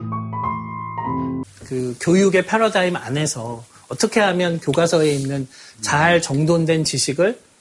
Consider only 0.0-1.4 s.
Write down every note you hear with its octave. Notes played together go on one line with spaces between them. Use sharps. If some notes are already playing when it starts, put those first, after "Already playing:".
Already playing: A2 E3 D#6
C#6
B5
A2 E3 C6
A#5
F2 C3 E3 B5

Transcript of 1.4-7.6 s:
그 교육의 패러다임 안에서 어떻게 하면 교과서에 있는 잘 정돈된 지식을